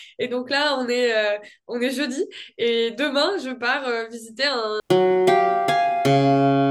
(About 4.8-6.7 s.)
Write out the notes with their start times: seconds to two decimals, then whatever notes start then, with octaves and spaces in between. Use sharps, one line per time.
4.90 F#3
5.27 G4 F5
5.68 F5 G#5
6.05 C#3